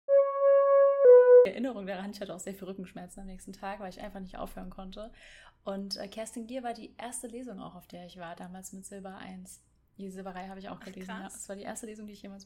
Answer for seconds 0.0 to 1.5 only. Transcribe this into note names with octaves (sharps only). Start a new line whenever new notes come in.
C#5
C#5
C#5
C#5
B4